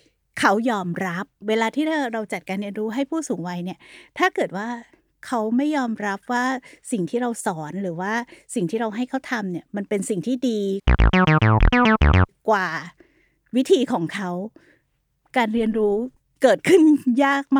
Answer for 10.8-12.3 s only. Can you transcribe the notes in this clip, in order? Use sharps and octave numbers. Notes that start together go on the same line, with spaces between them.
B1
A1
F#3
D#3
A2
E1
B3
A3
D2
F#2